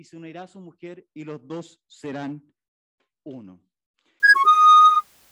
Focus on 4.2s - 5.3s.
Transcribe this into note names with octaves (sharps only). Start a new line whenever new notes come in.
G#6
C#6
D#6